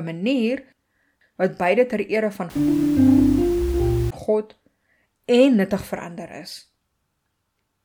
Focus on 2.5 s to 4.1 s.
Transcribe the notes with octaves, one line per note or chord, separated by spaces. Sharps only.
D3 D4
E4
F3
D4
G2 C4
D4
G1 E4
G3 F4
C2
F4
A#2 G4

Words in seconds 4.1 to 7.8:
God en nuttig verander is.